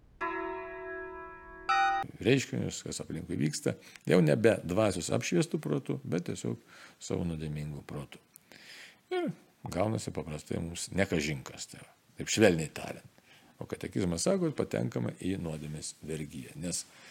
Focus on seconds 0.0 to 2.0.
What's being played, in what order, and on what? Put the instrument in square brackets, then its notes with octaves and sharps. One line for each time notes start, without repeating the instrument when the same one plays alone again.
[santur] F#3 E4
[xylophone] G5 A#6 [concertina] D#6 F#6 [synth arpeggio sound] E6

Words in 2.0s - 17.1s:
reiškinius, kas aplinkui vyksta, jau nebe dvasios apšviestų protų, bet tiesiog savo nuodėmingų protų. Ir gaunasi paprastai mums nekažinkas, tai va, taip švelniai tariant. O katekizmas sako, kad patenkame į nuodėmės vergyją, nes